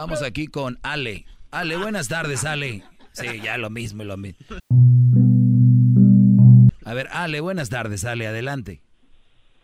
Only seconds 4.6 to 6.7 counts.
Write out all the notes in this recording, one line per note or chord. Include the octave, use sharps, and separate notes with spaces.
B2
G3 B3
B2
G3 B3
B2